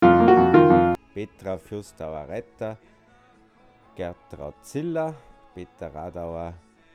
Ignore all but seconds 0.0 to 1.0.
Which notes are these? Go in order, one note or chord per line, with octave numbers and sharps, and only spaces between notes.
F2 F4
A#3
F#4
F2
D#3 F4
F2